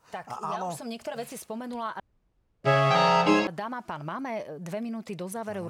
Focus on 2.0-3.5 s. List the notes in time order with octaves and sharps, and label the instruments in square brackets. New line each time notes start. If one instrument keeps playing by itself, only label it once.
[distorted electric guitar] C#3 [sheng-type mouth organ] G#4 E5 [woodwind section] C#5
[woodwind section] C2 F3 [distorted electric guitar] G5 A#5
[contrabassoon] G#2 [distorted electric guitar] C#5 [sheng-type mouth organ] G#5 C6 E6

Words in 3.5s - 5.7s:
Dáma pán, máme dve minúty do záveru no.